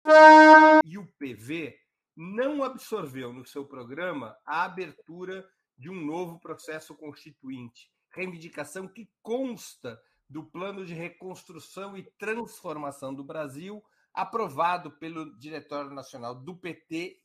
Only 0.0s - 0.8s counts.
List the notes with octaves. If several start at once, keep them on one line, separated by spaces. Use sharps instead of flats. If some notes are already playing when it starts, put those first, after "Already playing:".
D#4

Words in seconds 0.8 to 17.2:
e o PV não absorveu no seu programa a abertura de um novo processo constituinte, reivindicação que consta do Plano de Reconstrução e Transformação do Brasil, aprovado pelo Diretório Nacional do PT